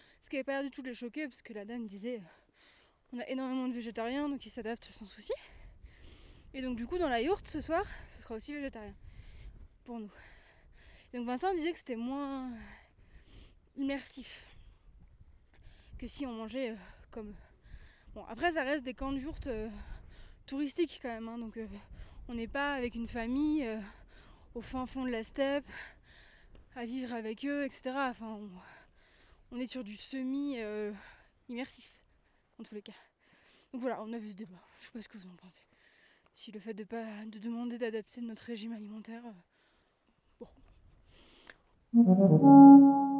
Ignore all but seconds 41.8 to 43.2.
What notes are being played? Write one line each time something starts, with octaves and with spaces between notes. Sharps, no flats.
A#3
F#3
G3
D#3
C#4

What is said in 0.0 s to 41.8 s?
ce qui n'avait pas l'air du tout de les choquer parce que la dame disait euh, on a énormément de végétariens donc ils s'adaptent sans souci. Et donc du coup dans la yourte ce soir, ce sera aussi végétarien pour nous. Et donc Vincent disait que c'était moins immersif que si on mangeait euh, comme. Bon, après, ça reste des camps de jourtes euh, touristiques quand même, hein, donc euh, on n'est pas avec une famille au fin fond de la steppe à vivre avec eux, etc. Enfin, on, on est sur du semi-immersif en tous les cas. Donc voilà, on a vu ce débat. Je sais pas ce que vous en pensez. Si le fait de pas de demander d'adapter notre régime alimentaire, euh, bon.